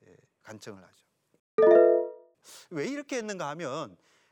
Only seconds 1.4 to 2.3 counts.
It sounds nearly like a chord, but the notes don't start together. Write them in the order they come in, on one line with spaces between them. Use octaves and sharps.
A4 D#5 F4 E5 B4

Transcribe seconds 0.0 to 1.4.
간청을 하죠.